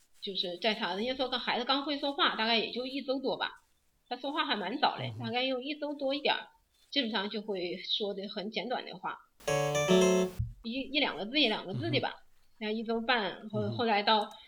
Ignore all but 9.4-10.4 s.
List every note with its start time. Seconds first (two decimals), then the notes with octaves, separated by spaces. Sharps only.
9.48 D3 C#5
9.75 D5
9.88 F#3 A3
10.01 C5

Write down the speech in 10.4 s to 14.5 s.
一一两个字一两个字的吧。然后一周半后后来到